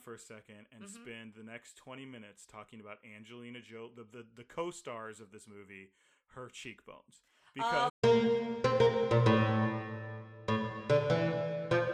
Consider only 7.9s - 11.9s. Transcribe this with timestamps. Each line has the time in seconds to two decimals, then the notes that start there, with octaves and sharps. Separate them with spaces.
8.04 A#3
8.64 C4
8.80 A#3
9.11 A#2
9.26 A2
10.48 A2
10.90 D3
11.10 E3
11.71 F3